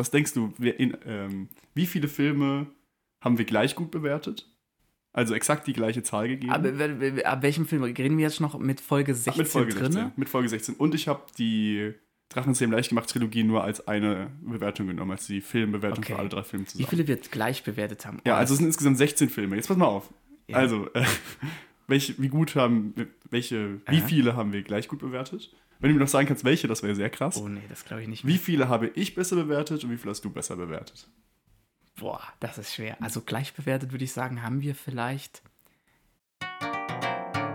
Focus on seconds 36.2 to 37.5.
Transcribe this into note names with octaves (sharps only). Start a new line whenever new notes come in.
F#4
A#3 D4
G4
B2 F3
F3 F#3 A#3 C4 E4 C5
A2 D3 A#3 C#4 D4 G#5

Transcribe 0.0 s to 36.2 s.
Was denkst du, in, ähm, wie viele Filme haben wir gleich gut bewertet? Also exakt die gleiche Zahl gegeben. Aber wer- ab welchem Film reden wir jetzt noch mit Folge 16 mit Folge drin? 16. Mit Folge 16. Und ich habe die Drachenzähmen leicht gemacht Trilogie nur als eine Bewertung genommen, als die Filmbewertung Okay. für alle drei Filme Wie zusammen. viele wir gleich bewertet haben? Ja, Oh, also es sind insgesamt 16 Filme. Jetzt pass mal auf. Ja. Also, äh, welche, wie gut haben, welche, wie Aha. viele haben wir gleich gut bewertet? Wenn du mir noch sagen kannst, welche, das wäre sehr krass. Oh nee, das glaube ich nicht. Wie viele habe ich besser bewertet und wie viele hast du besser bewertet? Boah, das ist schwer. Also gleich bewertet würde ich sagen, haben wir vielleicht